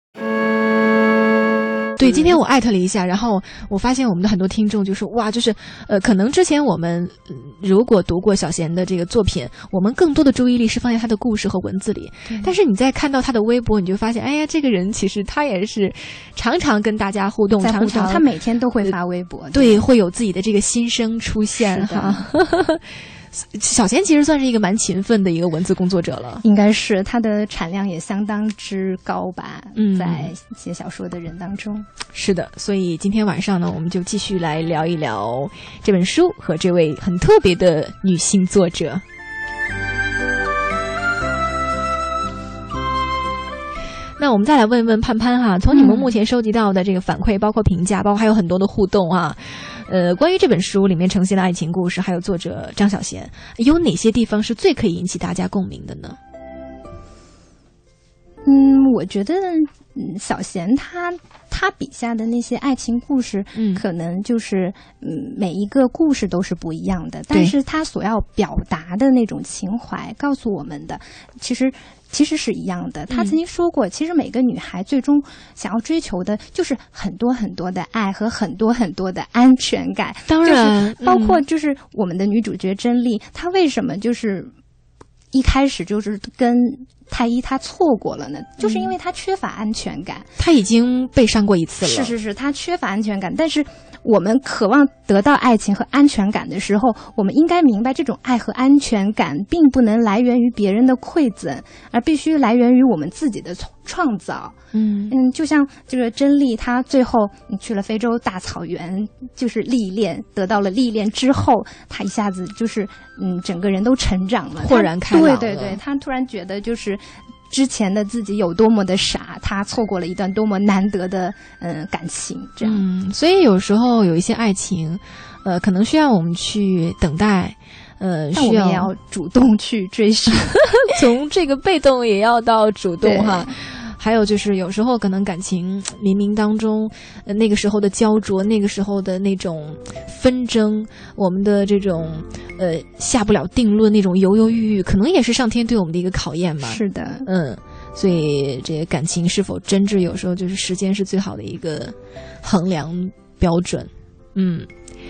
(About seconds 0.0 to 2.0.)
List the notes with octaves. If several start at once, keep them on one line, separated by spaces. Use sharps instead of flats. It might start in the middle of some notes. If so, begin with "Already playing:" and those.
A3 C#5